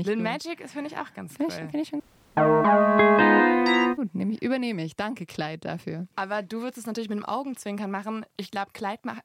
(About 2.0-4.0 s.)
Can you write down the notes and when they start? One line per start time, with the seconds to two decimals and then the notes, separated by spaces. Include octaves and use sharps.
2.37 D#3 A3
2.64 G#3
2.99 G#4
3.19 B3 D#4 F4 C5
3.66 E4 A#5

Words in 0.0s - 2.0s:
ich gut. Magic ist finde ich auch ganz Finde ich, cool. find ich schon